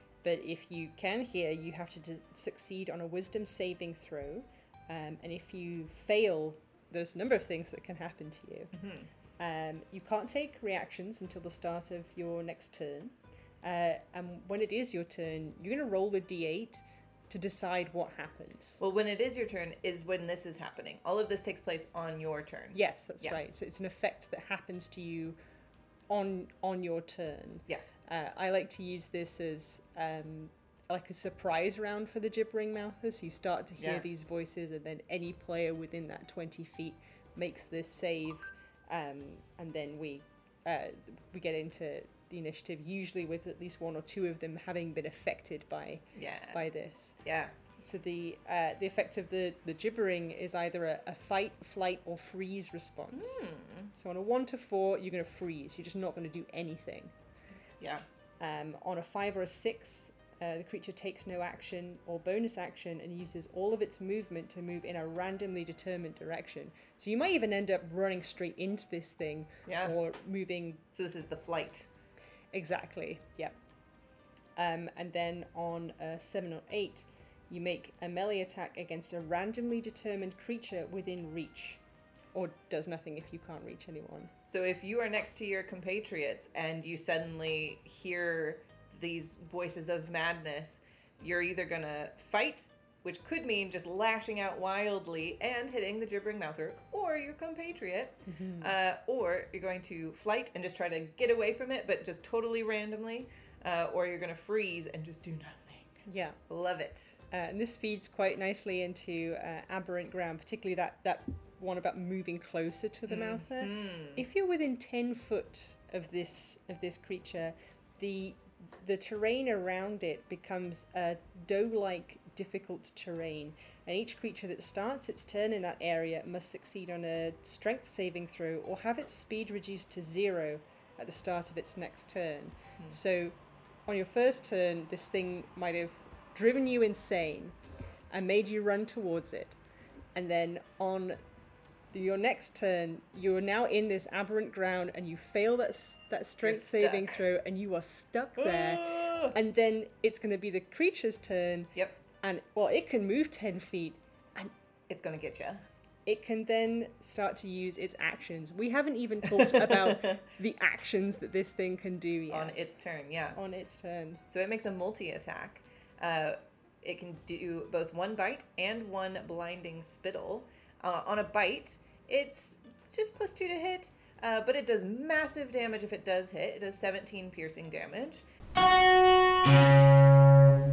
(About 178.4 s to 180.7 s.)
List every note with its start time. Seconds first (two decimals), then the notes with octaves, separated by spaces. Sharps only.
178.57 F#4
179.46 C#3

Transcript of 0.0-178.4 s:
but if you can hear, you have to d- succeed on a wisdom saving throw. Um, and if you fail, there's a number of things that can happen to you. Um, you can't take reactions until the start of your next turn. Uh, and when it is your turn, you're going to roll a d8 to decide what happens. Well, when it is your turn, is when this is happening. All of this takes place on your turn. Yes, that's Yeah. right. So it's an effect that happens to you on on your turn. Yeah. Uh, I like to use this as um, like a surprise round for the gibbering mouthers. You start to hear Yeah. these voices, and then any player within that twenty feet makes this save, um, and then we uh, we get into the initiative. Usually, with at least one or two of them having been affected by Yeah. by this. yeah. So the uh, the effect of the the gibbering is either a, a fight, flight, or freeze response. Hmm. So on a one to four, you're going to freeze. You're just not going to do anything. Yeah. Um, on a five or a six, uh, the creature takes no action or bonus action and uses all of its movement to move in a randomly determined direction. So you might even end up running straight into this thing Yeah. or moving So this is the flight. Exactly. Yep. Um, and then on a seven or eight, you make a melee attack against a randomly determined creature within reach, or does nothing if you can't reach anyone. So if you are next to your compatriots and you suddenly hear these voices of madness, you're either gonna fight, which could mean just lashing out wildly and hitting the gibbering mouther, or your compatriot, uh, or you're going to flight and just try to get away from it, but just totally randomly, uh, or you're gonna freeze and just do nothing. Yeah. Love it. Uh, and this feeds quite nicely into uh, aberrant ground, particularly that that one about moving closer to the mouther. Mm-hmm. If you're within ten foot of this of this creature, the the terrain around it becomes a dough-like difficult terrain, and each creature that starts its turn in that area must succeed on a strength saving throw or have its speed reduced to zero at the start of its next turn. Hmm. So, on your first turn, this thing might have driven you insane and made you run towards it, and then on your next turn, you are now in this aberrant ground, and you fail that that strength saving throw, and you are stuck there. Ah! and then it's going to be the creature's turn, Yep, and well, it can move ten feet, and it's gonna get you. it can then start to use its actions. We haven't even talked about the actions that this thing can do yet On its turn, yeah. on its turn. So it makes a multi attack. Uh, it can do both one bite and one blinding spittle. Uh, on a bite, it's just plus two to hit, uh, but it does massive damage if it does hit. It does 17 piercing damage.